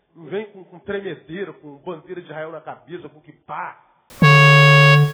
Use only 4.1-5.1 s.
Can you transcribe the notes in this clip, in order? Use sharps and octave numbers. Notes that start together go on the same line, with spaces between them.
D3 C#5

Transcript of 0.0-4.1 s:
Não vem com, com tremedeira, com bandeira de Israel na cabeça, com que pá.